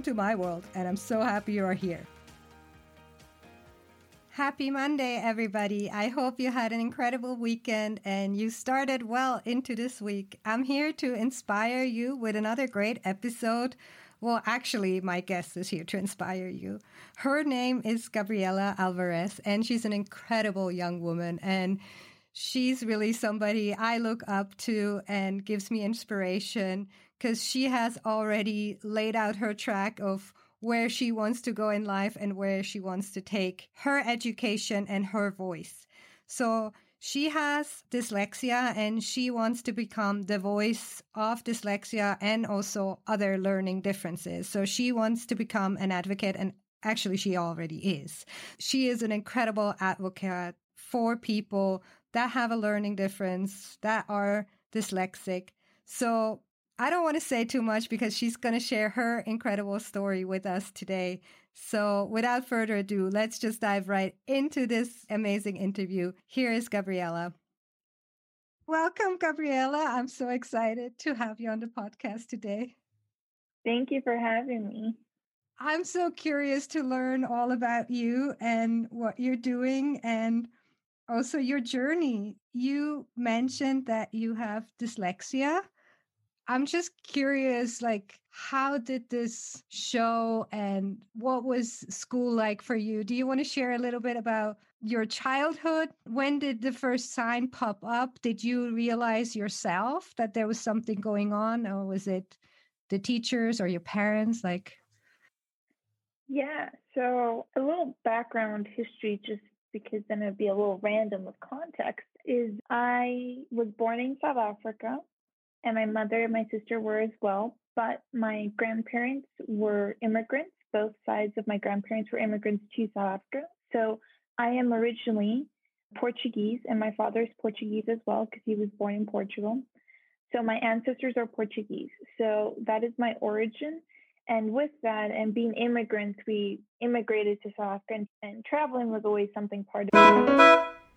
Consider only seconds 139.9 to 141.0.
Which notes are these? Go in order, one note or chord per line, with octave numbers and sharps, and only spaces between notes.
G#3 E4 B4 E5
G#3
B3
C#4
E4 B4 E5